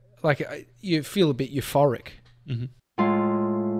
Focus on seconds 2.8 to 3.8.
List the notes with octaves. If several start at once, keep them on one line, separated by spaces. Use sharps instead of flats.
A2 G#3 F4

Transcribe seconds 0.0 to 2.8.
like I- you feel a bit euphoric. Mhm.